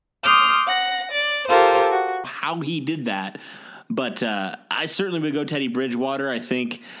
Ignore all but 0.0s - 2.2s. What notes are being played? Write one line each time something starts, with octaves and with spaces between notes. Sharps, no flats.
C6 D6 D#6 F6 G6
F#5 A#6
D5
F4 G4 A4 A#4 C5
F#4